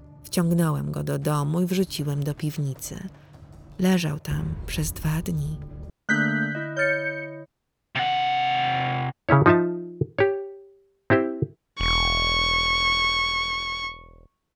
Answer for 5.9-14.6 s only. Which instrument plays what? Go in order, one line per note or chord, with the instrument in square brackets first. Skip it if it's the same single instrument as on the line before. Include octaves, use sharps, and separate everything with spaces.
[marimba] D3 [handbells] A3 A#3 D4 [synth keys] F#6 G6 B6
[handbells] E4 D#5
[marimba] C#5 F6 A6 [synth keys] G6 C#7
[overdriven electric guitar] C3 F#5
[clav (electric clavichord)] C#3 C#4 E4 C#5
F3 D#4 F4 E5 A5
G4 C#5
C4 E4 G4 C5
[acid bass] E1 [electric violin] C#6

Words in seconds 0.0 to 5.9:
wciągnąłem go do domu i wrzuciłem do piwnicy. Leżał tam przez dwa dni.